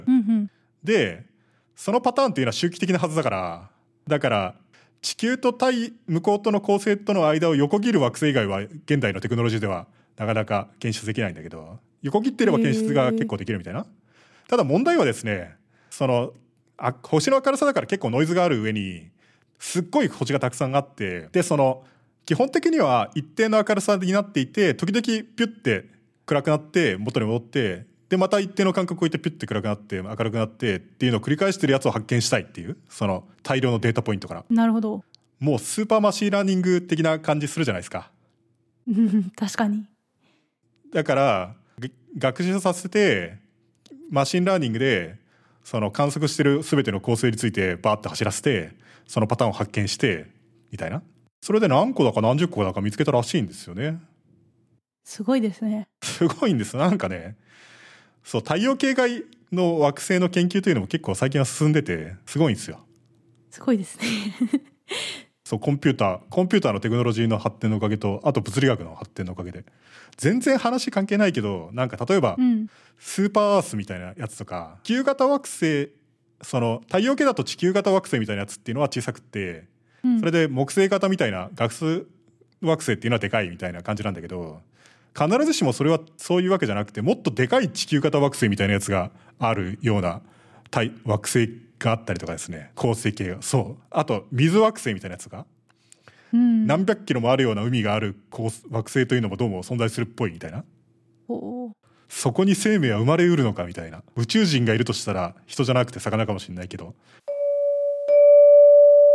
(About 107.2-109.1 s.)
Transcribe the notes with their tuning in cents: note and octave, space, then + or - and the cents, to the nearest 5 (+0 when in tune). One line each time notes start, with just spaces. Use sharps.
D5 -45
D5 -20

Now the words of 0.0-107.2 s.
うんうん。で、そのパターンっていうのは周期的なはずだから、だから、地球と対向こうとの恒星との間を横切る惑星以外は現代のテクノロジーではなかなか検出できないんだけど、横切ってれば検出が結構できるみたいな。ただ問題はですね、その、あ星の明るさだから結構ノイズがある上に、すっごい星がたくさんあって、で、その、基本的には一定の明るさになっていて、時々ピュッて暗くなって、元に戻って、で、また一定の間隔を置いてピュッて暗くなって、明るくなってっていうのを繰り返してるやつを発見したいっていう、その大量のデータポイントから。なるほど。もうスーパー machine learning 的な感じするじゃないですか。う ん確かに。だから、が学習させて、machine learning で、その観測してる全ての構成についてバーって走らせて、そのパターンを発見して、みたいな。それで何個だか何十個だか見つけたらしいんですよね。すごいですね。すごいんです。なんかね、そう、太陽系外の惑星の研究というのも結構最近は進んでて、すごいんですよ。すごいですね。そう、コンピューター、コンピューターのテクノロジーの発展のおかげと、あと物理学の発展のおかげで。全然話関係ないけど、なんか例えば、うん。スーパーアースみたいなやつとか、地球型惑星、その、太陽系だと地球型惑星みたいなやつっていうのは小さくって、うんそれで木星型みたいなガス惑星っていうのはでかいみたいな感じなんだけど、必ずしもそれはそういうわけじゃなくて、もっとでかい地球型惑星みたいなやつがあるような太惑星があったりとかですね。恒星系が。そう。あと、水惑星みたいなやつが、うん。何百キロもあるような海がある恒惑星というのもどうも存在するっぽいみたいな。おーそこに生命は生まれうるのかみたいな。宇宙人がいるとしたら人じゃなくて魚かもしれないけど、